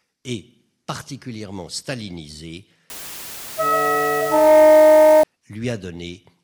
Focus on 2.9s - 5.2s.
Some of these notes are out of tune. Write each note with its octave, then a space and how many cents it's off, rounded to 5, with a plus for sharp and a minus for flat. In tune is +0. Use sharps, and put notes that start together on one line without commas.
D3 +0 E5 -40
D#4 -10 A5 +0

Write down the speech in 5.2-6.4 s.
lui a donné